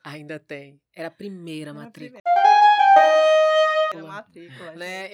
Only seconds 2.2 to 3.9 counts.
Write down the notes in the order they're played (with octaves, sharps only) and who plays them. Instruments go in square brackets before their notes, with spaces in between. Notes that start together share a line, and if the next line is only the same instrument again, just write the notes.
[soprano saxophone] F5
G5
G#5
G#5
G5
D#5